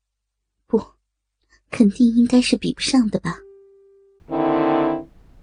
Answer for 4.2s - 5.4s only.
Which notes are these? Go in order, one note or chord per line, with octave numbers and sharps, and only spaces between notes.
D3 D#3 C4 E4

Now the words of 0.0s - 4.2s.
不，肯定应该是比不上的吧。